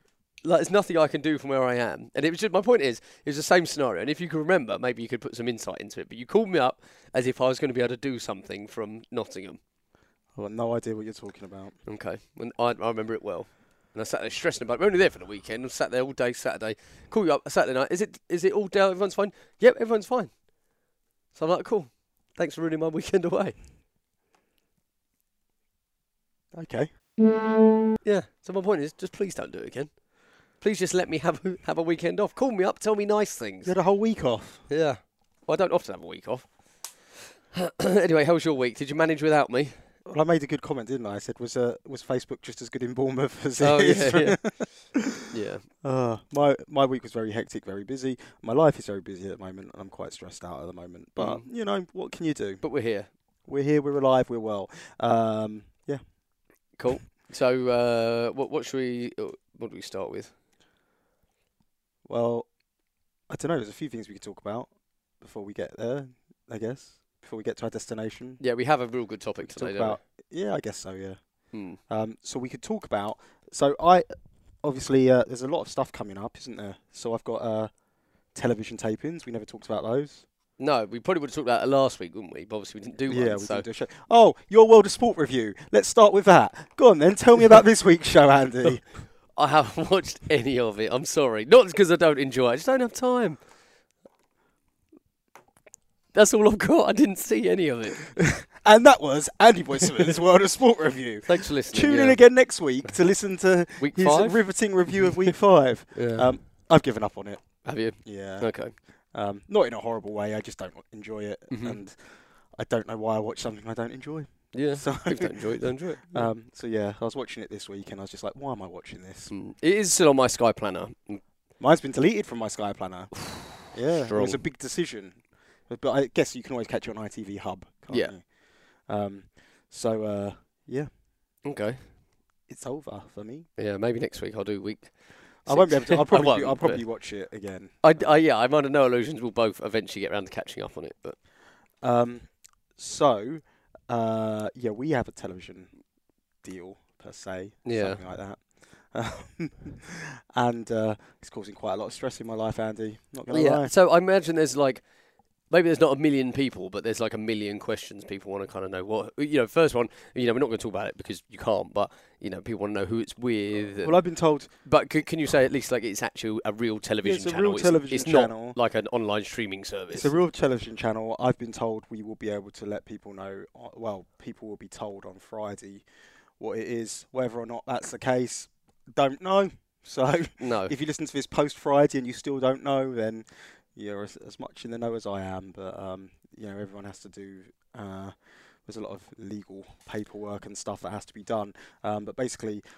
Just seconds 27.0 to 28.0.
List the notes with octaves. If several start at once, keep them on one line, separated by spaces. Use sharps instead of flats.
A3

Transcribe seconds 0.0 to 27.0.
Like, there's nothing I can do from where I am. And it was just my point is, it was the same scenario. And if you can remember, maybe you could put some insight into it. But you called me up as if I was going to be able to do something from Nottingham. I've got no idea what you're talking about. Okay, I, I remember it well. And I sat there stressing about. it. We're only there for the weekend. I sat there all day Saturday. Call you up Saturday night. Is it is it all day? Everyone's fine. Yep, everyone's fine. So I'm like, cool. Thanks for ruining my weekend away. Okay.